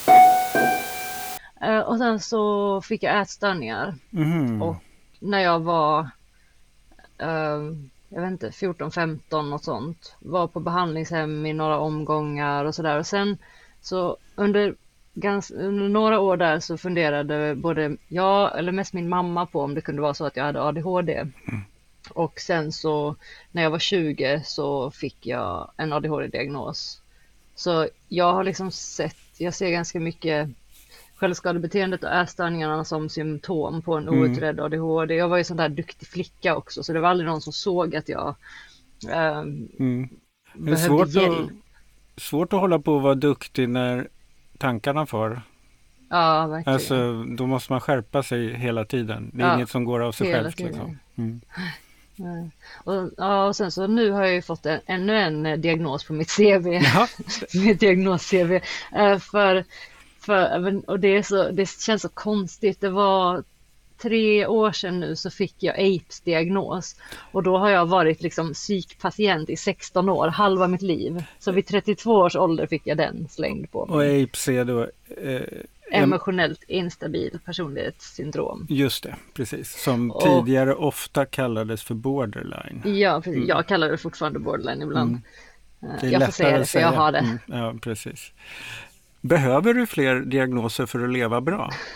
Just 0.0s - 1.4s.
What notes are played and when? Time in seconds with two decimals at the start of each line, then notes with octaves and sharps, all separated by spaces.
0.08 F#5
0.55 G5